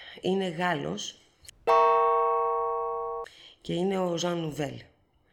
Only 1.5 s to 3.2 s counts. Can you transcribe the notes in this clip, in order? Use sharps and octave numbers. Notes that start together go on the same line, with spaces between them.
A#4 E5 G5 A#5 C#6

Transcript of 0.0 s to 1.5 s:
Είναι Γάλλος